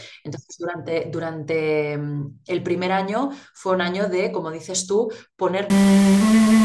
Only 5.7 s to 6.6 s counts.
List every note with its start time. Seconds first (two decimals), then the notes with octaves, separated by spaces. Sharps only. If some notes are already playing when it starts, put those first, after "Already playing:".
Already playing: G3
6.21 A3